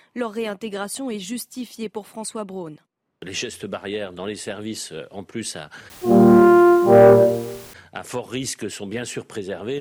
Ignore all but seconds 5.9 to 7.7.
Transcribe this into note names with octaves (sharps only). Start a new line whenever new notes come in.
A#2 G3 F4
A#2 G3